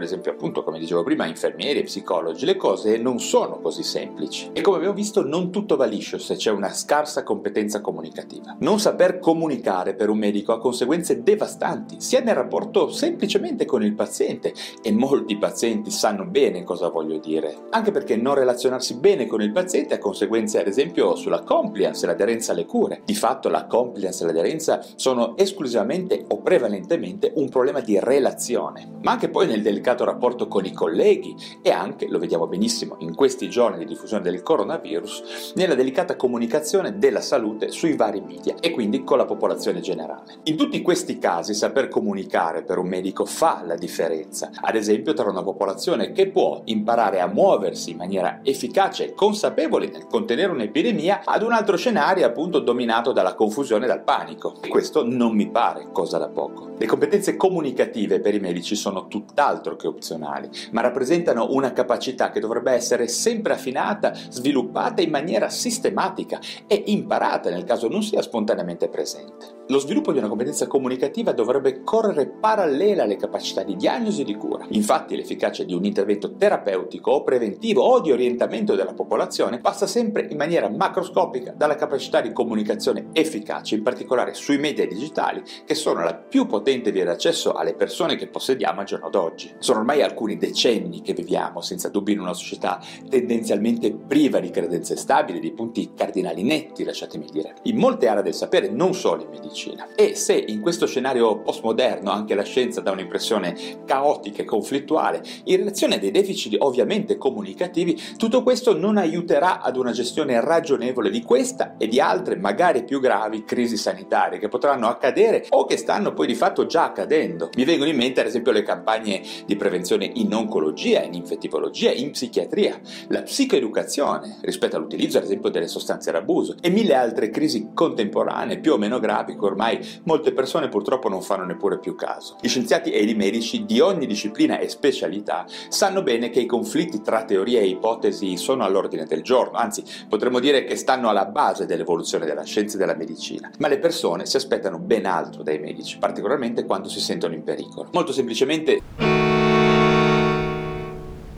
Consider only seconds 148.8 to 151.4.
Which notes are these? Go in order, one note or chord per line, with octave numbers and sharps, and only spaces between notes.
D#3 A3 F#4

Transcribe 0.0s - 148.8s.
esempio appunto come dicevo prima infermieri e psicologi, le cose non sono così semplici. E come abbiamo visto non tutto va liscio se c'è una scarsa competenza comunicativa. Non saper comunicare per un medico ha conseguenze devastanti, sia nel rapporto semplicemente con il paziente, e molti pazienti sanno bene cosa voglio dire, anche perché non relazionarsi bene con il paziente ha conseguenze ad esempio sulla compliance e l'aderenza alle cure. Di fatto la compliance e l'aderenza sono esclusivamente o prevalentemente un problema di relazione, ma anche poi nel delicato rapporto con i colleghi e anche, lo vediamo benissimo in questi giorni di diffusione del coronavirus nella delicata comunicazione della salute sui vari media e quindi con la popolazione generale. In tutti questi casi saper comunicare per un medico fa la differenza, ad esempio tra una popolazione che può imparare a muoversi in maniera efficace e consapevole nel contenere un'epidemia ad un altro scenario appunto dominato dalla confusione e dal panico. E questo non mi pare cosa da poco. Le competenze comunicative per i medici sono tutt'altro che opzionali, ma rappresentano una capacità che dovrebbe essere sempre affinata, sviluppata in maniera sistematica e imparata nel caso non sia spontaneamente presente. Lo sviluppo di una competenza comunicativa dovrebbe correre parallela alle capacità di diagnosi e di cura. Infatti l'efficacia di un intervento terapeutico o preventivo o di orientamento della popolazione passa sempre in maniera macroscopica dalla capacità di comunicazione efficace, in particolare sui media digitali, che sono la più potente via d'accesso alle persone che possediamo al giorno d'oggi. Sono ormai alcuni decenni che viviamo senza dubbio in una società tendenzialmente priva di credenze stabili, di punti cardinali netti, lasciatemi dire. In molte aree del sapere, non solo in medicina. E se in questo scenario postmoderno anche la scienza dà un'impressione caotica e conflittuale, in relazione a dei deficit ovviamente comunicativi, tutto questo non aiuterà ad una gestione ragionevole di questa e di altre, magari più gravi, crisi sanitarie che potranno accadere o che stanno poi di fatto già accadendo. Mi vengono in mente ad esempio le campagne di prevenzione in oncologia, in infettivologia, in psichiatria, la psicoeducazione rispetto all'utilizzo ad esempio delle sostanze d'abuso e mille altre crisi contemporanee più o meno gravi che ormai molte persone purtroppo non fanno neppure più caso. Gli scienziati e i medici di ogni disciplina e specialità sanno bene che i conflitti tra teorie e ipotesi sono all'ordine del giorno, anzi potremmo dire che stanno alla base dell'evoluzione della scienza e della medicina, ma le persone si aspettano ben altro dai medici, particolarmente quando si sentono in pericolo. Molto semplicemente